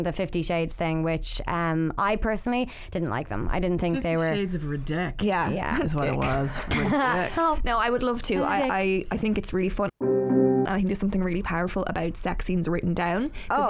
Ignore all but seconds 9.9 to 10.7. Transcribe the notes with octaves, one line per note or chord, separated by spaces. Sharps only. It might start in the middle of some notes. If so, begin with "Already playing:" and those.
C3 G3 C4
C3 G3 C4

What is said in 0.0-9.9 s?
the Fifty Shades thing, which um, I personally didn't like them. I didn't think they were. Shades of Ridic. Yeah. Yeah. is what it Dick. was. Ridic. No, I would love to. I, I, I think it's really fun.